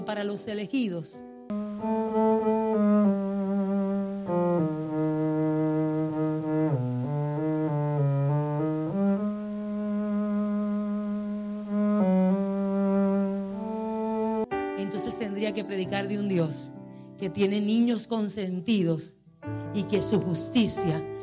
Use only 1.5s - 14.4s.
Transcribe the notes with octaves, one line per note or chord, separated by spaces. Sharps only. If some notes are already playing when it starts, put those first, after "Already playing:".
Already playing: G#3
A3
A3
A3
G#3
G3
F3
D#3
D#3
D#3
D#3
B2
D3
D#3
D3
C#3
D3
D#3
G3
G#3
G#3
F#3
G3
A3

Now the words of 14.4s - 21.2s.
entonces tendría que predicar de un Dios que tiene niños consentidos y que su justicia